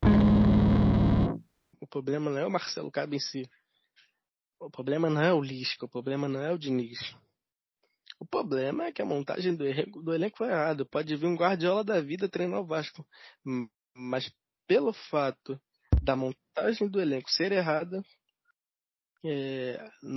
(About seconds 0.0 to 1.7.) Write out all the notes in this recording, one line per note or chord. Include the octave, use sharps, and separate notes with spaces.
D1 A1 G#3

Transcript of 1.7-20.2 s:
O problema não é o Marcelo Cabo em si. O problema não é o Lisca, o problema não é o Diniz. O problema é que a montagem do elenco, do elenco foi errada. Pode vir um Guardiola da vida treinar o Vasco. Mas pelo fato da montagem do elenco ser errada, é,